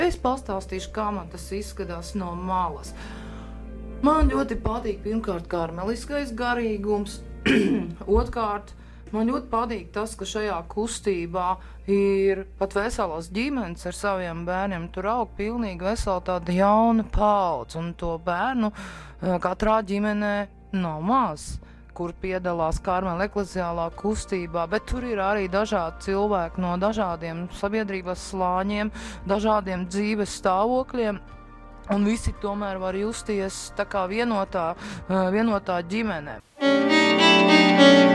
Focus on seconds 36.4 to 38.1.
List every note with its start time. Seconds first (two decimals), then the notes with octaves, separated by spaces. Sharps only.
36.60 B2 F#3 A3 C#4 D4 G4
36.89 D#4
37.19 E4
37.49 D#4
37.77 C#4